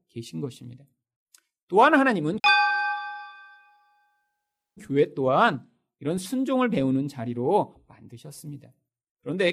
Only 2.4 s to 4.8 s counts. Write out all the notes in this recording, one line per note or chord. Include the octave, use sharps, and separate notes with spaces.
G#5 D6 G6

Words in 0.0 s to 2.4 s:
계신 것입니다. 또한 하나님은